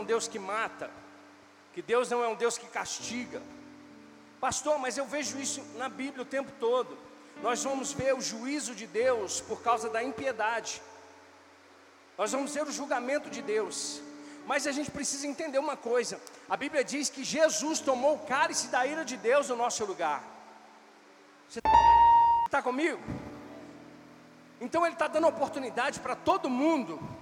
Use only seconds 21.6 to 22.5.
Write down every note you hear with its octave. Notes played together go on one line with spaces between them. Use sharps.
A5
A#5